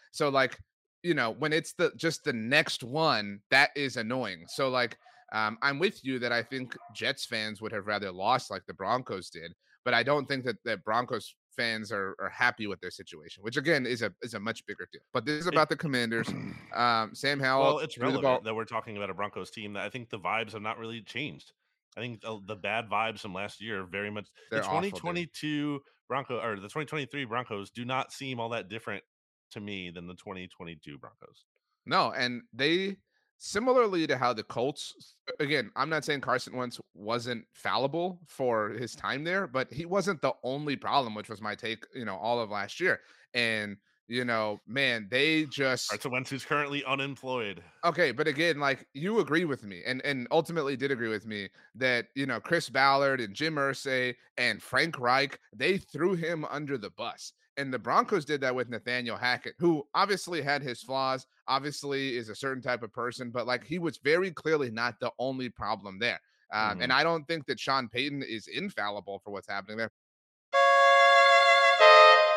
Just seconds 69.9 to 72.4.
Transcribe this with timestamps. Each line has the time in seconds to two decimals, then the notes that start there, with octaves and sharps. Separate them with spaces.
70.54 C#5 F5
71.80 A4 C5 D#5